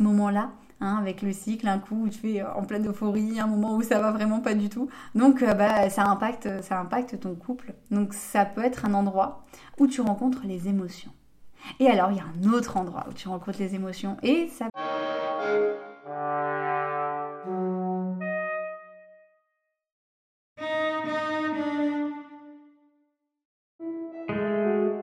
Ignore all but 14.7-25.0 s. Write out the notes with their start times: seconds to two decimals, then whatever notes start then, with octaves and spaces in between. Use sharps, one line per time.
14.77 D#3 C#5 G5
15.39 G#3 F5
16.06 D3 G4
17.44 F#3
18.20 D#5
20.59 D#4
21.06 D#4
21.55 D4
23.79 E4
24.12 E5
24.29 G#3 A3
24.64 F#4